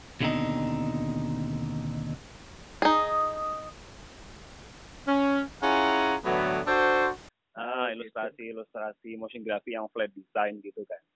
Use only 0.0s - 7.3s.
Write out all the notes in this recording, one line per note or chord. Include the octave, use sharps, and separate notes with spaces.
D#2 B2 D3 G#3 C4 D#4
D#4 G#4
C#4
C#4 E4 F4 G#4 F#5 A#5
A2 D3 E3 F#3 B3
D4 F#4 A4 C5